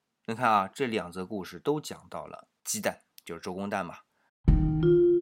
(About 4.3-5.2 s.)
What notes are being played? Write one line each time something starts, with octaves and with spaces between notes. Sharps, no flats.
D#3
F4